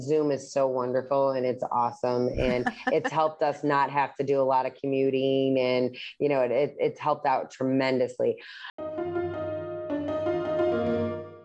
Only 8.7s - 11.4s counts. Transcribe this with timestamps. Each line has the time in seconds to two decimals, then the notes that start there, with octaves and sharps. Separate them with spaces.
8.78 D#4
8.98 F4
9.15 F4
9.34 D#4
9.90 D4
10.08 D#4
10.26 F4
10.45 D#4
10.59 F4
10.72 A#3
10.86 A#3